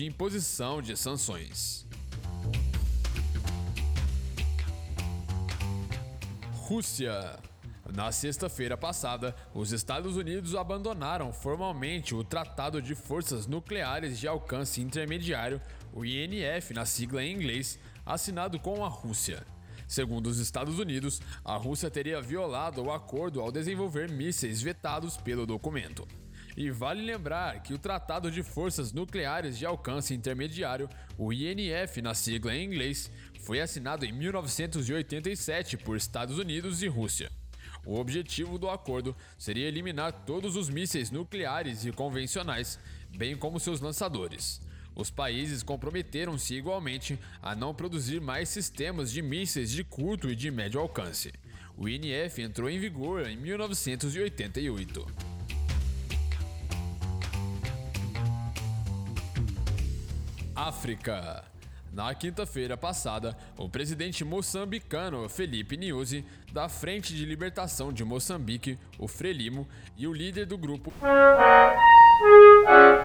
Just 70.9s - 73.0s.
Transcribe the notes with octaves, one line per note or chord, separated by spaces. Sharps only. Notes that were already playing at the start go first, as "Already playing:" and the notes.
C#4
A#3 C4 A#4 C#5 D#5 F#5
A#5
G#4
C#4 F4 G#4 D5 E5 F#5